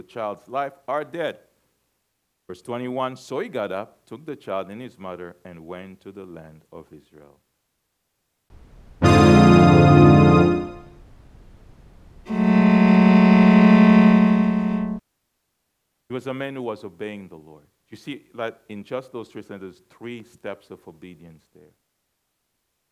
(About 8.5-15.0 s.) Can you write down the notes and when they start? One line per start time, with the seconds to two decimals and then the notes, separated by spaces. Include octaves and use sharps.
9.01 F2 G#2 D3 F4 D#6
12.31 F#3 G#3 A3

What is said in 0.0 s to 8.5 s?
child's life are dead. Verse 21 So he got up, took the child and his mother, and went to the land of Israel.